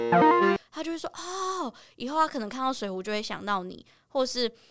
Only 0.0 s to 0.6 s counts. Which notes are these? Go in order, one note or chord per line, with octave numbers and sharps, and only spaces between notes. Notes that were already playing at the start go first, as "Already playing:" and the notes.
Already playing: A#2
F3 A#3
D#4
F4
G3